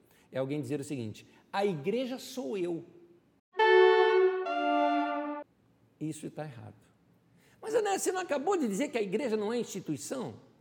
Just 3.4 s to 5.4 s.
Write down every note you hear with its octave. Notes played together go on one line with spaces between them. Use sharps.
F#4 A4
D4 F5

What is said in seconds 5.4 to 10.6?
Isso está errado. Mas André, você não acabou de dizer que a igreja não é instituição?